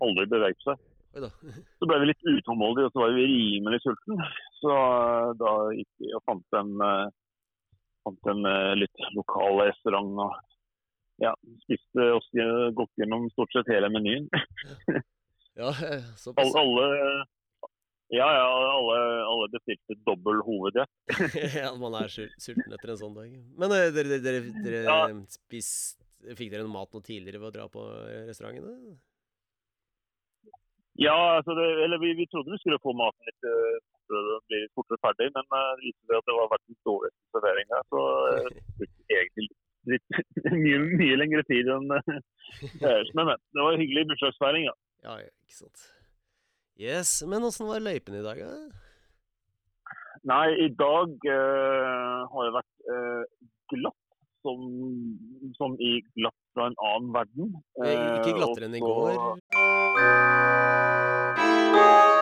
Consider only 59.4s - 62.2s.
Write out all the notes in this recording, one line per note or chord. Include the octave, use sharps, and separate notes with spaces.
G3 F5 C6 D7
B2 C#4 B4 D#6 G6 A6
A3 E4 F4 G4 E5
G#4 C#5 D#5 D#6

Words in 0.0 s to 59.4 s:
aldri beveget seg. Så ble vi litt utålmodige, og så var vi rimelig sulten. Så da gikk vi og fant en, fant en litt lokal restaurant. og ja, spiste oss gått gjennom stort sett hele menyen. ja, såpass. Alle, ja, ja, alle, alle bestilte dobbel hovedrett. ja, man er sulten etter en sånn dag. Men dere, dere, dere, dere ja. spist, Fikk dere noe mat noe tidligere ved å dra på restaurantene? Ja, altså det, eller vi, vi, trodde vi skulle få maten litt fortere, bli fortere ferdig, men det viste seg at det var verdens dårlig servering her. Så det egentlig litt, mye, mye lengre tid enn uh, Men det var en hyggelig bursdagsfeiring, ja. Ja, ikke sant. Yes, Men åssen var løypen i dag, da? Nei, i dag uh, har det vært uh, glatt, som, som, i glatt fra en annen verden. ikke glattere enn i går,